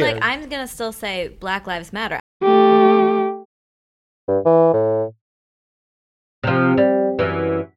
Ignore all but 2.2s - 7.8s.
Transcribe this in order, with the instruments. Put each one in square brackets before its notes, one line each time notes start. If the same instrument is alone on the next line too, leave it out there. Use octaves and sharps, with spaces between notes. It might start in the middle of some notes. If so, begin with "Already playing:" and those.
[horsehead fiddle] A3 G4
[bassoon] G2
E3
A2
[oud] C3 F3
G3
F#2 E3